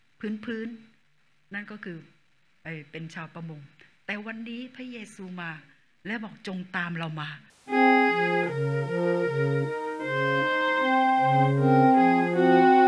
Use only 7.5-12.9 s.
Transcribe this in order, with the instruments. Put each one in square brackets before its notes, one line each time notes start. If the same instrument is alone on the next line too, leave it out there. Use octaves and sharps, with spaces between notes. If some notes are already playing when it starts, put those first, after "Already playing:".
[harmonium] C4 [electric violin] G#4
[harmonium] F3
[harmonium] C#3 [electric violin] A#4
[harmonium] F3
C#3
D#4
[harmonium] C#3 [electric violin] C5
[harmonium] D#4
C4
C#3
[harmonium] C4 [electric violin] A#4
[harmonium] F3 [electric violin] G#4
[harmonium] C4 [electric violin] F#4